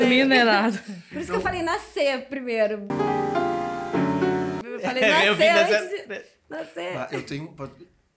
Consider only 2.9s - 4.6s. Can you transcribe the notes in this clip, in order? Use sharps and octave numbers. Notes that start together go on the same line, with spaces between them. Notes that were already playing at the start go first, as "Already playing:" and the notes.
Already playing: F2 D3 G3 A#3
G#4
G4
F4
F#2 D3 F#3 A3
F#4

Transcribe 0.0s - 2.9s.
Minerado. Por isso que eu falei nascer primeiro.